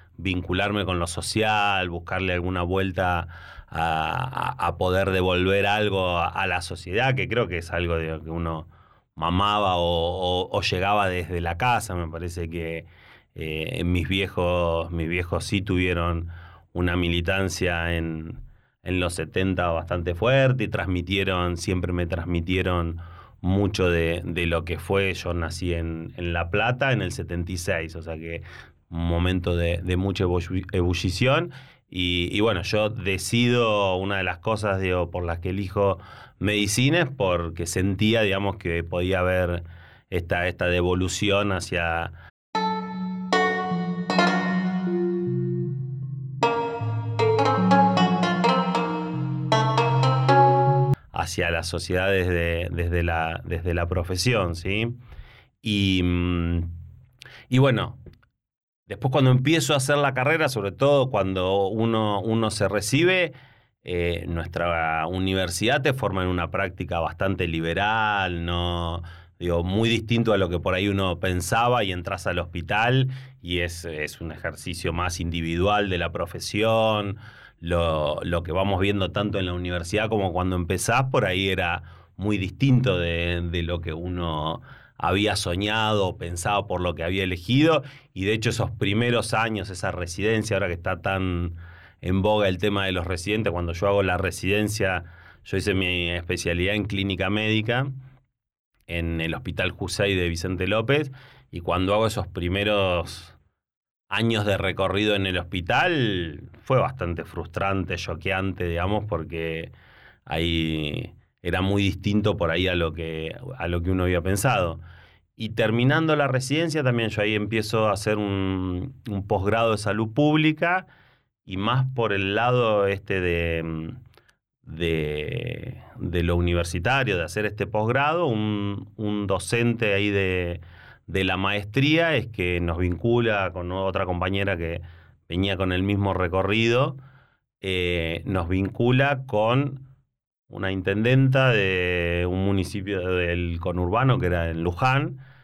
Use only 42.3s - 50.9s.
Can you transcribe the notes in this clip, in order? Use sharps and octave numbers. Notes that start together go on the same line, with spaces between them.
F#3 A4
F#3
F#4 A4
F3
F#3 F#4
F4
F#4
F#3
F4
C3
D#3
D#3
A#3 C#4
A2
A#3 A4
C#4
C4
F#3
C#4
F3 F#4
F4
F3
A#3
C4
A#3 D#4
C3
C3 A3
A#3
C3
C4
C#4 F#4
C#3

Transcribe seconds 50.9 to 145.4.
hacia la sociedad desde, desde, la, desde la profesión, ¿sí? Y, y bueno, después cuando empiezo a hacer la carrera, sobre todo cuando uno, uno se recibe, eh, nuestra universidad te forma en una práctica bastante liberal, no digo, muy distinto a lo que por ahí uno pensaba y entras al hospital y es, un ejercicio más individual de la profesión. Lo, que vamos viendo tanto en la universidad como cuando empezás, por ahí era muy distinto de, de lo que uno había soñado pensado por lo que había elegido. Y de hecho esos primeros años, esa residencia, ahora que está tan en boga el tema de los residentes. Cuando yo hago la residencia, yo hice mi especialidad en clínica médica en el Hospital Jusey de Vicente López y cuando hago esos primeros años de recorrido en el hospital fue bastante frustrante, choqueante, digamos, porque ahí era muy distinto por ahí a lo que, a lo que uno había pensado. Y terminando la residencia también yo ahí empiezo a hacer un, un posgrado de salud pública y más por el lado este de, de, lo universitario, de hacer este posgrado, un, un docente ahí de, de la maestría es que nos vincula con otra compañera que venía con el mismo recorrido, eh, nos vincula con una intendenta de un municipio del conurbano que era en Luján,